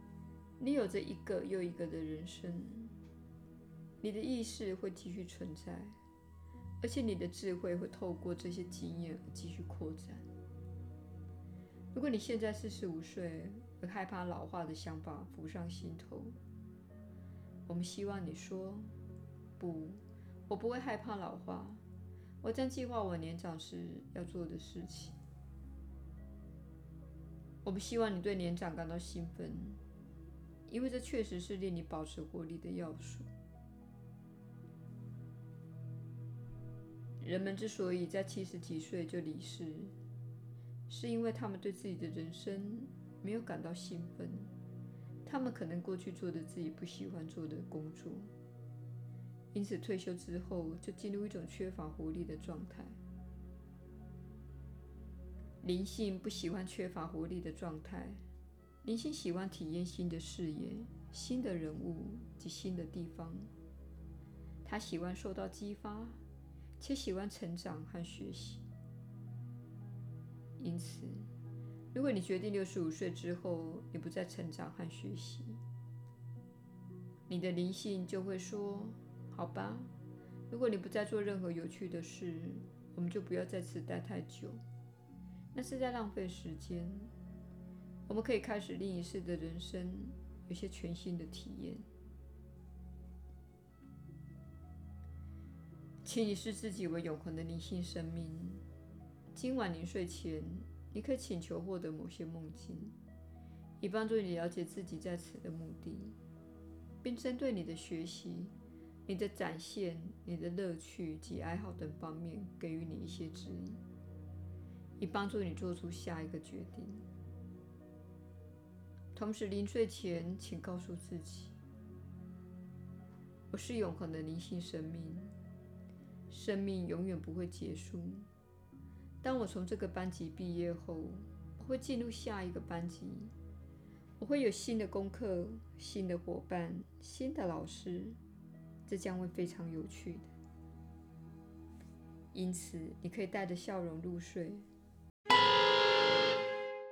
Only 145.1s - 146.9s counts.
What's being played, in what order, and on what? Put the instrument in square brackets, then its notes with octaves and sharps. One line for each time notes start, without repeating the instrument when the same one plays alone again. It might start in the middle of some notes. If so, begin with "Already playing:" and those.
[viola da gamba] G#4 C5 [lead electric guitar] A4 B4 [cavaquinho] B5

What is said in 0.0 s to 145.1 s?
你有着一个又一个的人生，你的意识会继续存在，而且你的智慧会透过这些经验而继续扩展。如果你现在四十五岁，而害怕老化的想法浮上心头，我们希望你说：“不，我不会害怕老化，我将计划我年长时要做的事情。”我们希望你对年长感到兴奋。因为这确实是令你保持活力的要素。人们之所以在七十几岁就离世，是因为他们对自己的人生没有感到兴奋。他们可能过去做的自己不喜欢做的工作，因此退休之后就进入一种缺乏活力的状态。灵性不喜欢缺乏活力的状态。灵性喜欢体验新的视野、新的人物及新的地方。他喜欢受到激发，且喜欢成长和学习。因此，如果你决定六十五岁之后你不再成长和学习，你的灵性就会说：“好吧，如果你不再做任何有趣的事，我们就不要在此待太久。那是在浪费时间。”我们可以开始另一世的人生，有些全新的体验。请你视自己为永恒的灵性生命。今晚临睡前，你可以请求获得某些梦境，以帮助你了解自己在此的目的，并针对你的学习、你的展现、你的乐趣及爱好等方面给予你一些指引，以帮助你做出下一个决定。同时临睡前，请告诉自己：我是永恒的灵性生命，生命永远不会结束。当我从这个班级毕业后，我会进入下一个班级，我会有新的功课、新的伙伴、新的老师，这将会非常有趣的。因此，你可以带着笑容入睡，